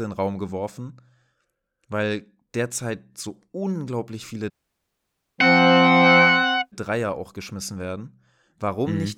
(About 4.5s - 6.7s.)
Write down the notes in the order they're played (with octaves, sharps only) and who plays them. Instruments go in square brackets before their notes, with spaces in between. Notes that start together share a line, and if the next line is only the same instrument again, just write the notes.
[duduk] F3 [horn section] C4 [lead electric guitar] F#5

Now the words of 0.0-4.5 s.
in den Raum geworfen, weil derzeit so unglaublich viele